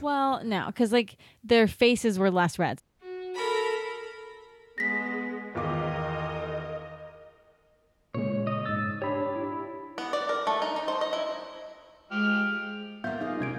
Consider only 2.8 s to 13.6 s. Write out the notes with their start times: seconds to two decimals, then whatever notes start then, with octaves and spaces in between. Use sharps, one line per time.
3.00 F#4
3.35 A4 A#4 B5
4.78 G#3 B3 A#6 B6
5.55 E2 D#3 F4 A#4 D#5 D6
8.14 A#2 C#3 G#3 C#5
8.47 D#5
8.66 G#2 E6 A6
9.02 D4 G4 C#5 B5
9.36 E4
9.98 B3
10.13 D5
10.29 A#4
10.47 A3
10.62 D#4
10.76 D#4
10.88 C5
11.01 D#5
11.13 E4
12.11 F3 G#3 G4 F6
13.04 A#3 B3 F4 E5 G6
13.21 D#4 G#4 D#5 F5
13.41 C3 G3 C#4 G#6 D7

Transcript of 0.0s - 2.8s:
Well, no, because like their faces were less red.